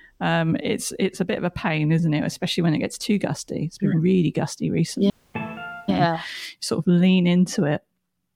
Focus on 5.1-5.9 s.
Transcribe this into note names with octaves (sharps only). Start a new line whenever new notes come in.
E3 A3 E4 A5
F5